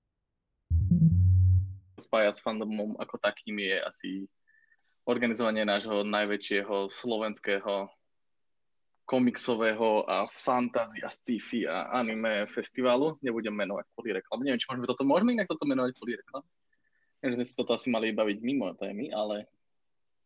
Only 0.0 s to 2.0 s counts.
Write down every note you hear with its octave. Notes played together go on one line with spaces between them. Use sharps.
E2
G2
F3
E3
F#2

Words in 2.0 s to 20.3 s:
spája s fandomom ako takým je asi organizovanie nášho najväčšieho slovenského komiksového a fantasy a sci-fi a anime festivalu. Nebudem menovať kvôli reklame. Neviem, či môžeme toto, môžeme inak toto menovať kvôli reklame? Neviem, že sme si toto asi mali baviť mimo témy, ale